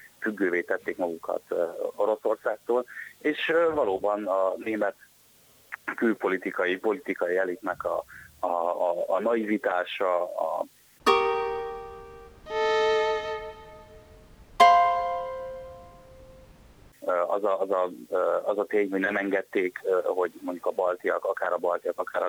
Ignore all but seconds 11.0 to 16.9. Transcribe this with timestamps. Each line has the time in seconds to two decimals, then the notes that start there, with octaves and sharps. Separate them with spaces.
11.06 G4 A#4 C#6 D#6
12.51 A4 D#5
14.60 C5 F5 B5 C6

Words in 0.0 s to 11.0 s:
függővé tették magukat Oroszországtól, és valóban a német külpolitikai, politikai elitnek a, a, a, a naivitása, a,